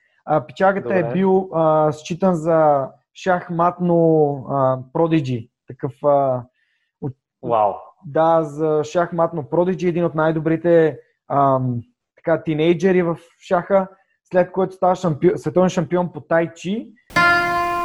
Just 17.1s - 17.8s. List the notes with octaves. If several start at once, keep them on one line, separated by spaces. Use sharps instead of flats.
F4